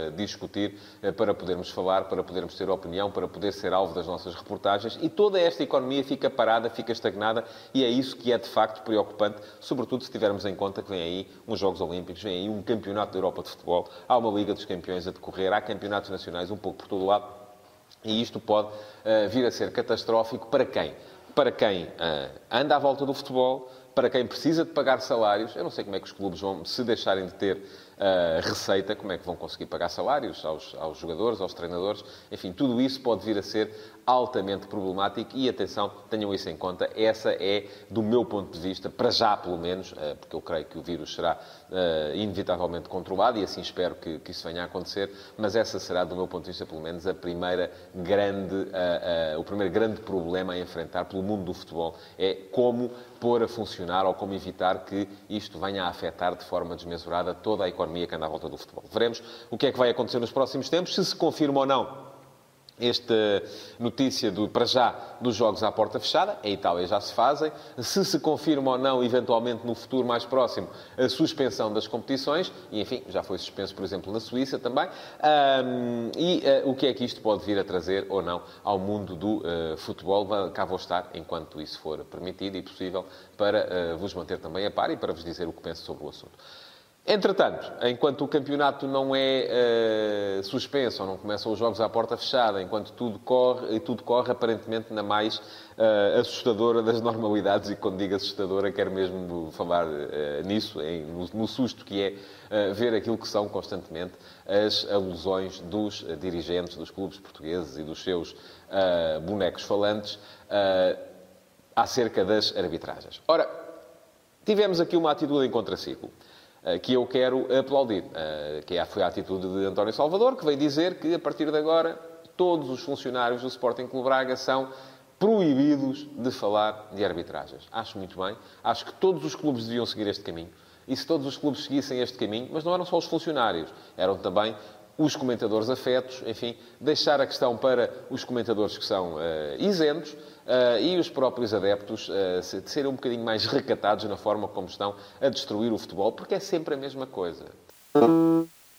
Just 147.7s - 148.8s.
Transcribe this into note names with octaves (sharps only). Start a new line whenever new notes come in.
D3
A#2
E3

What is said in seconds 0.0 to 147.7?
discutir, para podermos falar, para podermos ter opinião, para poder ser alvo das nossas reportagens e toda esta economia fica parada, fica estagnada e é isso que é de facto preocupante, sobretudo se tivermos em conta que vem aí uns Jogos Olímpicos, vem aí um Campeonato da Europa de Futebol, há uma Liga dos Campeões a decorrer, há campeonatos nacionais um pouco por todo lado e isto pode uh, vir a ser catastrófico para quem? Para quem uh, anda à volta do futebol, para quem precisa de pagar salários. Eu não sei como é que os clubes vão, se deixarem de ter uh, receita, como é que vão conseguir pagar salários aos, aos jogadores, aos treinadores. Enfim, tudo isso pode vir a ser altamente problemático e, atenção, tenham isso em conta, essa é, do meu ponto de vista, para já pelo menos, uh, porque eu creio que o vírus será uh, inevitavelmente controlado e assim espero que, que, isso venha a acontecer, mas essa será, do meu ponto de vista, pelo menos, a primeira grande, o primeiro grande problema a enfrentar pelo mundo do futebol. É como pôr a funcionar ou como evitar que isto venha a afetar de forma desmesurada toda a economia que anda à volta do futebol. Veremos o que é que vai acontecer nos próximos tempos, se se confirma ou não esta notícia do, para já dos jogos à porta fechada, em Itália já se fazem, se se confirma ou não, eventualmente no futuro mais próximo, a suspensão das competições, e enfim, já foi suspenso, por exemplo, na Suíça também, um, e uh, o que é que isto pode vir a trazer ou não ao mundo do uh, futebol, cá vou estar, enquanto isso for permitido e possível, para uh, vos manter também a par e para vos dizer o que penso sobre o assunto. Entretanto, enquanto o campeonato não é uh, suspenso, ou não começam os jogos à porta fechada, enquanto tudo corre, e tudo corre aparentemente na mais uh, assustadora das normalidades, e quando digo assustadora, quero mesmo falar uh, nisso, em, no, no, susto que é ver aquilo que são constantemente as alusões dos dirigentes dos clubes portugueses e dos seus bonecos falantes acerca das arbitragens. Ora, tivemos aqui uma atitude em contraciclo. Que eu quero aplaudir, eh, que é foi a atitude de António Salvador, que vem dizer que, a partir de agora, todos os funcionários do Sporting Clube Braga são proibidos de falar de arbitragens. Acho muito bem. Acho que todos os clubes deviam seguir este caminho. E se todos os clubes seguissem este caminho, mas não eram só os funcionários, eram também os comentadores afetos, enfim, deixar a questão para os comentadores que são uh, isentos uh, e os próprios adeptos uh, de serem um bocadinho mais recatados na forma como estão a destruir o futebol, porque é sempre a mesma coisa.